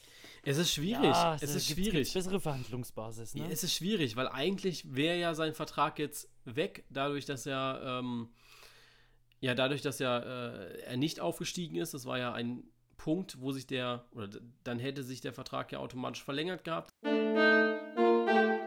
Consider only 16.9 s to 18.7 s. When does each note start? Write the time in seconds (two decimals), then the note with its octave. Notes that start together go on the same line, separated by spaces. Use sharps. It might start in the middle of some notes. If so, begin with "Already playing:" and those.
17.04 A3 D4
17.35 D#4
17.97 A#3 F4
18.27 A3 G4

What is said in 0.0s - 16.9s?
es ist schwierig. ja, es ist gibt's- schwierig. gibt's bessere Verhandlungsbasis, ne? Ja, es ist schwierig, weil eigentlich wäre ja sein Vertrag jetzt weg, dadurch, dass er ähm, ja dadurch, dass er, äh, er nicht aufgestiegen ist. Das war ja ein Punkt, wo sich der oder dann hätte sich der Vertrag ja automatisch verlängert gehabt.